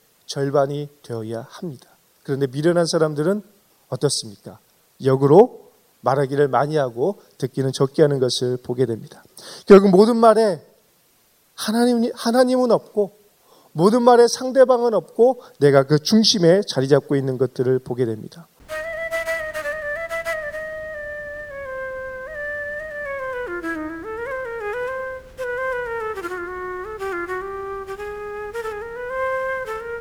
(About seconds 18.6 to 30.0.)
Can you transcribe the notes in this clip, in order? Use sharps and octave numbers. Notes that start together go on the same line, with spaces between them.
D#5
E5
D#5
E5
E5
E5
D#5
D#5
D5
D#5
D5
E5
E5
E5
D#5
D5
D#5
D5
C#5
C5
D#5
D5
D#5
D5
C#5
C5
B4
F4
E4
D#4
E4
A4
A#4
C#5
C5
A#4
G#4
B4
C5
C5
B4
C5
B4
A#4
A4
G4
F4
F#4
F4
F#4
A4
G4
F4
F#4
G4
G4
G#4
A#4
A4
G#4
A#4
B4
C5
A4
A#4